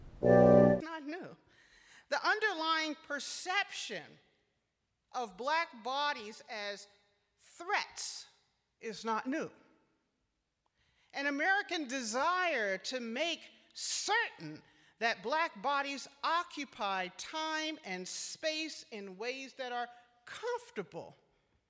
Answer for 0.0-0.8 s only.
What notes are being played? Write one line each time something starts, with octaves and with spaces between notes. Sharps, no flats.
B1 G4 D5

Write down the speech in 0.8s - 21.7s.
not new. The underlying perception of black bodies as threats is not new. An American desire to make certain that black bodies occupy time and space in ways that are comfortable,